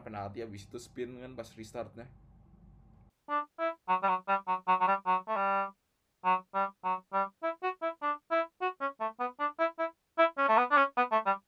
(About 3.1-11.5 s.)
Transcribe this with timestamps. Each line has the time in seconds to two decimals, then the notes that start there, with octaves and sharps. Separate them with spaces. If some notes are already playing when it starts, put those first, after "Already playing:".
3.29 D4
3.59 E4
3.88 F#3
4.03 G3
4.09 F#3
4.28 G3
4.48 F#3
4.68 F#3
4.81 F#3
4.87 G3
5.06 F#3
5.28 A3
5.36 G3
6.25 F#3
6.55 G3
6.84 F#3
7.13 G3
7.43 E4
7.63 F#4
7.82 E4
8.02 D4
8.31 E4
8.61 F#4
8.81 C#4
9.00 A3
9.20 B3
9.40 D4
9.59 E4
9.79 E4
10.18 E4
10.38 C#4
10.49 A3
10.57 B3
10.71 D4
10.77 C#4
10.97 B3
11.12 A3
11.26 G3